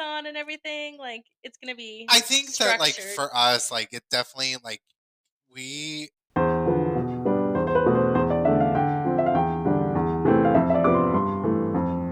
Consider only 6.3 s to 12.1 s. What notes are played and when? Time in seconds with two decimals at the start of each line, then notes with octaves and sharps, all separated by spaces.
6.36 E2 C5
6.66 D3 F3 B3
6.95 B2
7.25 G3 B3 D4
7.55 E2 C5
7.67 C5
7.75 B4
7.86 B2 A3
7.95 C5
8.15 E2 C5
8.30 D5
8.45 D3 A3 E5
8.60 F5
8.75 D3 G5
9.05 F3 C4
9.18 E5
9.26 F5
9.34 E2 G5
9.65 D3 G3 D4
9.95 E2
10.25 C3 E3 A3 C4
10.45 F5
10.54 F2 E5
10.70 E5
10.74 D5
10.84 C3 F3 B3 D6
10.94 C6
11.14 G2 C6
11.44 E3 A3
11.74 F2